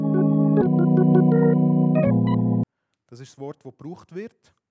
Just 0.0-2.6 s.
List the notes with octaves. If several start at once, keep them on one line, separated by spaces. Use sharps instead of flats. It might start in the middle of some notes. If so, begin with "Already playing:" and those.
Already playing: D#3 G#3 C#4
F#4
G#4
D#3 F#3 B3 F#4
F4
F#4
F#4
A#4
D#5
A#2 F3 G#3 B3 C#5
B5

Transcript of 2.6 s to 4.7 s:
Das ist das Wort, das gebraucht wird,